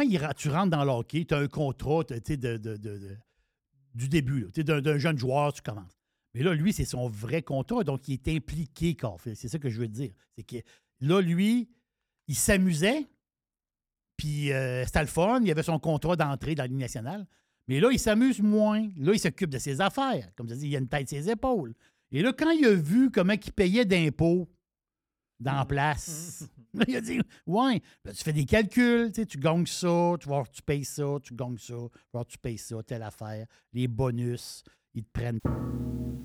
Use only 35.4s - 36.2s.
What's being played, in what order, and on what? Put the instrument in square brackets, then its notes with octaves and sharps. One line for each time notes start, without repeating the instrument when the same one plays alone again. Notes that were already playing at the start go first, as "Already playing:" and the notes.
[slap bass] C#2 B2 E3 A#3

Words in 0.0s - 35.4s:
il, tu rentres dans le hockey, tu as un contrat de, de- de- du début. d'un jeune joueur, tu commences. Mais là, lui, c'est son vrai contrat, donc il est impliqué, Caulfield. C'est ça que je veux dire. C'est que là, lui, il s'amusait, puis euh, c'était le fun, il avait son contrat d'entrée dans la Ligue nationale. Mais là, il s'amuse moins. Là, il s'occupe de ses affaires. Comme je dis, il a une tête ses épaules. Et là, quand il a vu comment il payait d'impôts dans la place, là, il a dit Ouais, ben, tu fais des calculs, tu, sais, tu gagnes ça, tu voir, tu payes ça, tu gagnes ça, tu voir, tu payes ça, telle affaire, les bonus, ils te prennent